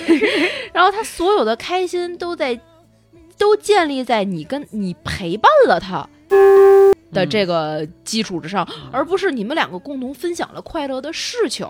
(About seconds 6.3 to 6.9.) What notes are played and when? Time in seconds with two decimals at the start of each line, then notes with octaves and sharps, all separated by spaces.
6.31 G4
6.57 G4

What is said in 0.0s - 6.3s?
然后他所有的开心都在，都建立在你跟你陪伴了他